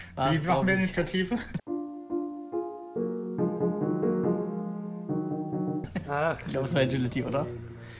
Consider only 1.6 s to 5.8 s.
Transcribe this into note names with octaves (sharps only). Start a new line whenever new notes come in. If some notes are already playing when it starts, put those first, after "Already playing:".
D4 F4
D4 F4
F4 G#4
F#3 A#3
F3 G#3
F3 G#3
D#3 F#3
F#3 A#3
F3 G#3
D#3 F#3
D#3
D#3 F#3
D#3